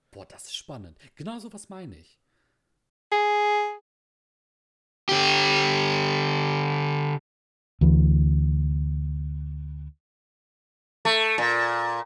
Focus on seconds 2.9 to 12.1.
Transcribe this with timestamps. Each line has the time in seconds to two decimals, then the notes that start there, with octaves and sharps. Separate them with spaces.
3.12 G#4
5.09 D3 G4
7.81 D2 E3
11.05 A3
11.38 A#2